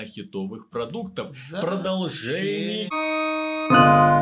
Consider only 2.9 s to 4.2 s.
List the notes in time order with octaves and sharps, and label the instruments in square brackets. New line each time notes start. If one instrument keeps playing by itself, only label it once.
[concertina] D#4 C#6 D#6
[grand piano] G1 [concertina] G#3 F4 [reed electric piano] D#6 F#6